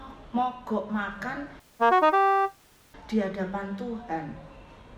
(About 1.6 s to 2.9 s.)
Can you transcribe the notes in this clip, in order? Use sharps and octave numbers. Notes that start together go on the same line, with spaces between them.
A#3
F#4
D#4
G4